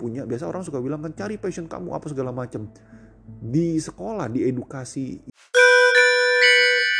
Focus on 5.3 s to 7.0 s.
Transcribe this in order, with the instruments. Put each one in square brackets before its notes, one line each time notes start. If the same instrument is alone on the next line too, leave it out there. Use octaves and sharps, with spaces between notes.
[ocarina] B4 [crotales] F#6 G6 D7
[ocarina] B4 [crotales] A6 D7
[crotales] B6 C#7 F#7